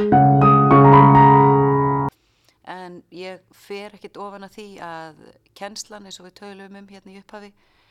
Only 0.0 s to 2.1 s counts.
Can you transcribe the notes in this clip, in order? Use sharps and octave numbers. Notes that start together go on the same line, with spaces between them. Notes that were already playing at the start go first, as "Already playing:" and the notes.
Already playing: G#3
C#3 F#5
G#3 D#6
C#3 C#6
A#5
B5
G#3
A#5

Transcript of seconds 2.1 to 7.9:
en ég fer ekkit ofan að því að kennslan eins og við töluðum um hérna í upphafi